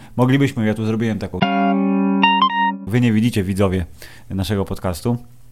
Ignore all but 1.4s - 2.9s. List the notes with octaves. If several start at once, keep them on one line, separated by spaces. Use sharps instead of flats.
G3 C#4 F5
A#5
C6
A#5